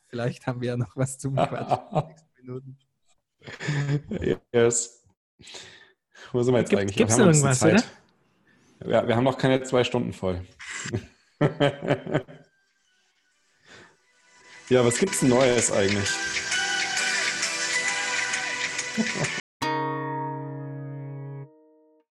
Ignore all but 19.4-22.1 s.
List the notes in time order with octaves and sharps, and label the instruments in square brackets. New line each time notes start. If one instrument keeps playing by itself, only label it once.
[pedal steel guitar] C#3 [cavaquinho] D#4 A#4 C#6